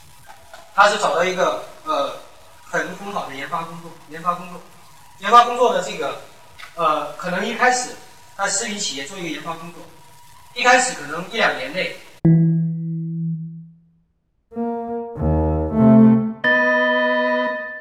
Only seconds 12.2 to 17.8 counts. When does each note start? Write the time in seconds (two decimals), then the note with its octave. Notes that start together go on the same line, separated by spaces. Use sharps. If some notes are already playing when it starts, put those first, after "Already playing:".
12.25 E3
14.54 A#3
15.17 D#2
15.74 C3 A3
16.44 B3 D#5 A6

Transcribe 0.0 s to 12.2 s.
他是找到一个呃很很好的研发工作，研发工作，研发工作的这个呃可能一开始。在私营企业做一个研发工作，一开始可能一两年内，